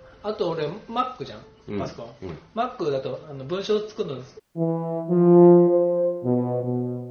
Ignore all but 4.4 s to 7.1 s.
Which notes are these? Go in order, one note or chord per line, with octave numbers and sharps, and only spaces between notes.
E3
F3
C5
B2
B2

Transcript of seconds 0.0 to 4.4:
あと俺 Mac じゃん。うん。パソコン、うん。Mac だとあの文章を作るの